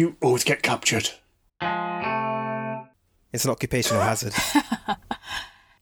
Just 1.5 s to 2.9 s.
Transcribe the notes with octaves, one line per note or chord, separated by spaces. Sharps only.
F3 G#3
C3 A3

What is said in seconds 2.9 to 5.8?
It's an occupational hazard.